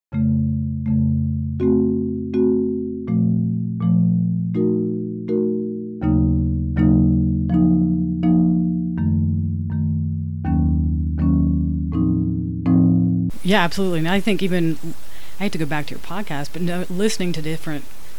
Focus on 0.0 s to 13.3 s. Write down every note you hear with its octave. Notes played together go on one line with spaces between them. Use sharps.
F2 C#3 A3
F2 C#3 A3
A3 C4 F#4
A3 C4 F#4
A#2 F3 A3
A#2 F3 A3
A3 D#4 F#4 A#4
A3 D#4 F#4 A#4
D#2 C#3 F#3 A#3 D#4
D#2 C#3 F#3 A#3 D#4
F3 A#3 D#4
F3 A#3 D#4
F#2 D#3 A3
F#2 D#3 A3
D#2 D#3 F#3 A#3 C#4
D#2 D#3 F#3 A#3 C#4
A2 F3 C4 D#4
A2 F3 C4 D#4